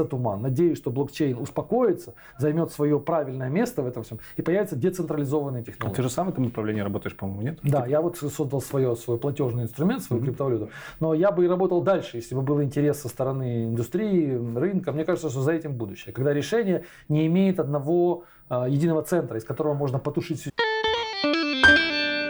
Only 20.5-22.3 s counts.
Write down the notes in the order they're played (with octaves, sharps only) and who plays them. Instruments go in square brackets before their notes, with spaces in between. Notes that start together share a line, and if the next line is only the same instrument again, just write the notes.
[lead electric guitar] A#4
A4
A4
A#4
A4
G4
D4
E4
D4
C4
[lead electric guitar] D4 [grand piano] G6
[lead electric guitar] E4
D4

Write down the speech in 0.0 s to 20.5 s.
туман. Надеюсь, что блокчейн успокоится, займет свое правильное место в этом всем. И появится децентрализованные технологии. А ты же сам в этом направлении работаешь, по-моему, нет? Да, я вот создал свое, свой платежный инструмент, свою mm-hmm. криптовалюту. Но я бы и работал дальше, если бы был интерес со стороны индустрии, рынка. Мне кажется, что за этим будущее. Когда решение не имеет одного э, единого центра, из которого можно потушить всю